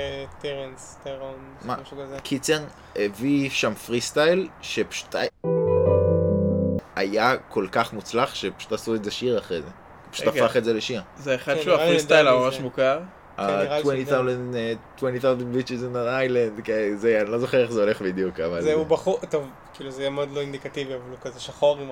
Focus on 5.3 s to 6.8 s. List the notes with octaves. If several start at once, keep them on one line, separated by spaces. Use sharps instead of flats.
E3 G4 B4
A4
F#2 B4
C5
F#2 B4 D5
E3
G3
C4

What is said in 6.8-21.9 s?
היה כל כך מוצלח שפשוט עשו את זה שיר אחרי זה. פשוט רגע. הפך את זה לשיר. זה אחד כן, שהוא הפרי סטייל הממש. מוכר. נראה לי ה-20,000 אה, 20,000 bitches in an island, כן, זה, אני לא זוכר איך זה הולך בדיוק, אבל... זה הוא בחור, טוב, כאילו זה יהיה מאוד לא אינדיקטיבי, אבל הוא כזה שחור עם